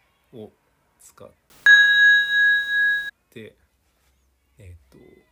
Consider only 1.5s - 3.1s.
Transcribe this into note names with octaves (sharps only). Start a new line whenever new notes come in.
G#6